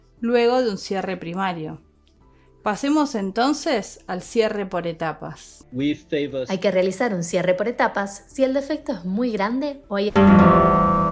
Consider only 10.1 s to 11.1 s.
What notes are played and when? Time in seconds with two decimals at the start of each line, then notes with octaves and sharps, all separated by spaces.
10.15 G2
10.27 F2
10.39 E2